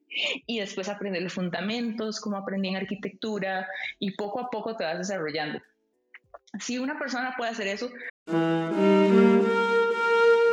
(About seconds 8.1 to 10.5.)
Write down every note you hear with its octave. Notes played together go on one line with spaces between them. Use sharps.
E3
G3 D#4
G3 A#3
A#4
A#4